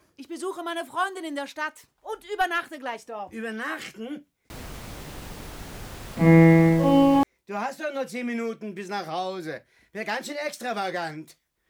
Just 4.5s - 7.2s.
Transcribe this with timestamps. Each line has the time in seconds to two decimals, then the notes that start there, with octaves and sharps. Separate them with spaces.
6.17 E3
6.81 C#4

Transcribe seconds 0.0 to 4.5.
Ich besuche meine Freundin in der Stadt und übernachte gleich dort. Übernachten?